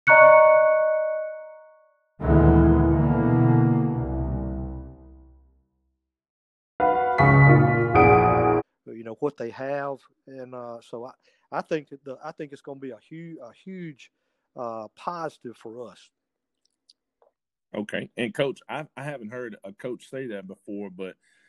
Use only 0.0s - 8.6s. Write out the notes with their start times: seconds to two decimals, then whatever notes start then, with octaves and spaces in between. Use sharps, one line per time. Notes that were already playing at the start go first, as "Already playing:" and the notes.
0.07 D5 D#5 A#5 C#6 F#6 C#7
2.21 D2 A#2 D#3 E3 G#3 B3
2.88 B2 D3 E3 A#3
3.94 C2
6.80 F#4 B4 F5
7.18 C#2 C#3 C#6 B6
7.46 A#2 F4
7.94 A#1 E2 F#4 G#4 D#6 D7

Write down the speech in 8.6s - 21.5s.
you know what they have, and uh, so I, I think that the, I think it's going to be a huge, a huge uh, positive for us. Okay, and coach, I, I haven't heard a coach say that before, but